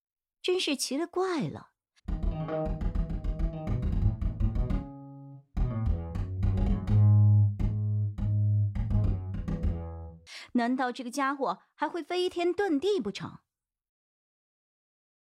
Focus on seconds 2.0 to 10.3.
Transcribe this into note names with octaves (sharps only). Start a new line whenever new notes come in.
D#3
E3
D#3
C#3
D#3
D#3
E3
E3
D#3
D#3
E3
D#3
B2
E2
F#2
A2
E3
A2
A2
B2
C#3
B2
A2
E2
F#2
F#2
F#2
G#2
F#2
G#2
G#2
G#2
A2
G#2
F#2
E2
E2
E2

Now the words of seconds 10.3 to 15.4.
难道这个家伙还会飞天遁地不成？